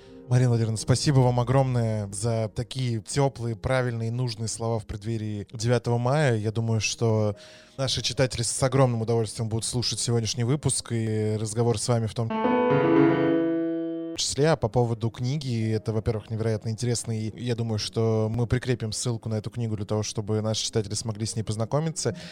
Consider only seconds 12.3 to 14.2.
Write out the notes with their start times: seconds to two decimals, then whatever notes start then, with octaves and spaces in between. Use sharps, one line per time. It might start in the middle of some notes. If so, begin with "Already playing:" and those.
Already playing: A3
12.44 B3
12.70 C#3
12.83 E3
12.96 C#3
13.09 E3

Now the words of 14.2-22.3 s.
числе. А по поводу книги, это, во-первых, невероятно интересно, и я думаю, что мы прикрепим ссылку на эту книгу для того, чтобы наши читатели смогли с ней познакомиться.